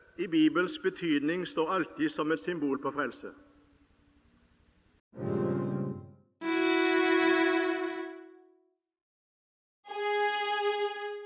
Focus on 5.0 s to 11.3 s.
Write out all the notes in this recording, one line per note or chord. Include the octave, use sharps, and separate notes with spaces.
G2 A#2 C#3 F3 G#3 C4
E4 F#4
G#4